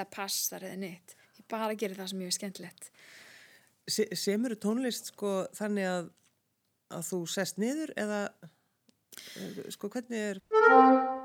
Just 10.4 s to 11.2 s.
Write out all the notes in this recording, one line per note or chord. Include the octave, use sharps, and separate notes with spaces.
A4
A#4
C4